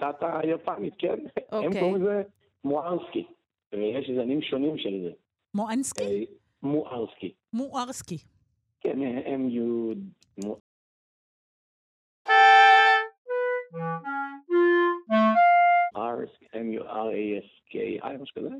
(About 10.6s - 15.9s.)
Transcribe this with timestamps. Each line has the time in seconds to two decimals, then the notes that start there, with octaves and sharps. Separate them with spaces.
12.30 A4 G5
13.28 B4
13.73 E3
14.03 C#4
14.51 F4
15.10 A3
15.35 F5